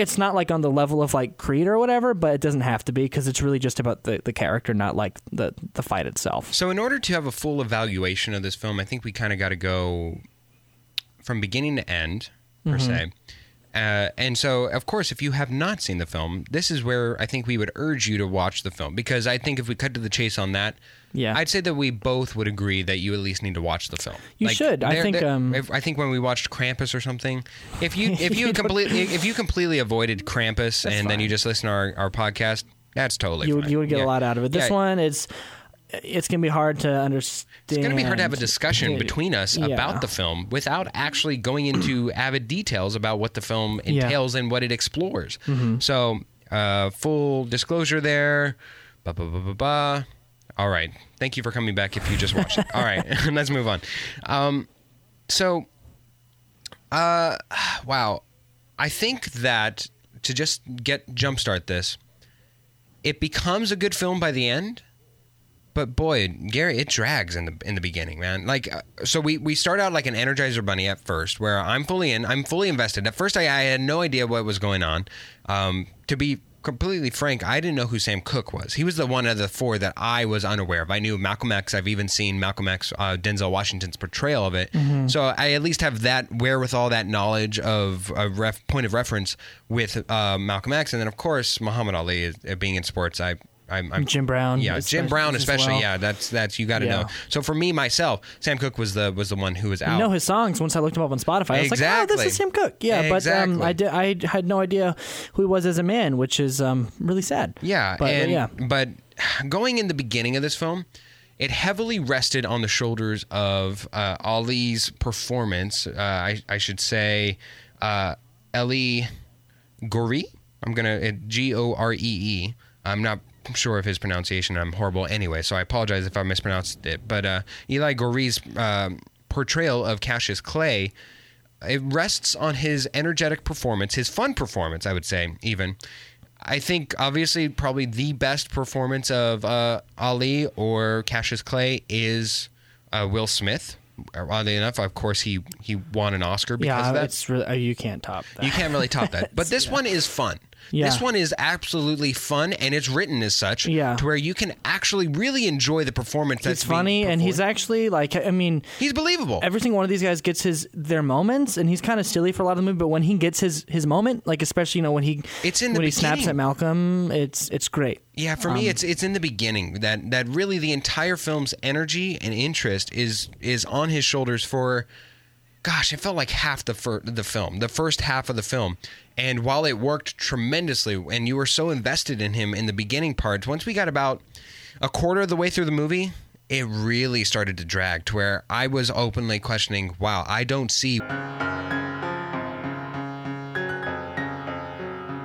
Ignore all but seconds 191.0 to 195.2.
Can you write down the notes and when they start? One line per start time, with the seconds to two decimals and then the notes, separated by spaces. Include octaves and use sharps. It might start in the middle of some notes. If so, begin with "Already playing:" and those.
Already playing: G#1 F6
191.09 C#3 F#6
191.40 F#2 F6
191.71 C#3 G#6
192.02 F3
192.33 G#1
192.64 C#3
192.94 C#3
193.25 C#3
193.55 F#3 G#6
193.69 F#6
193.83 F2 G#6
194.17 C#3 A#6
194.47 F2
194.79 F#3
195.09 C#3